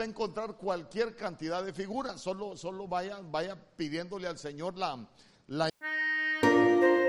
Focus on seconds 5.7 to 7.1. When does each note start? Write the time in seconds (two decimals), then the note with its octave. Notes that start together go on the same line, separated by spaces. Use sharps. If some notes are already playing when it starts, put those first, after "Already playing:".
5.83 D#4
6.43 D4 F4 A#4 A#5
6.81 C5 A#5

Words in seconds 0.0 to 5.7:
a encontrar cualquier cantidad de figuras, solo, solo vaya, vaya pidiéndole al Señor la, la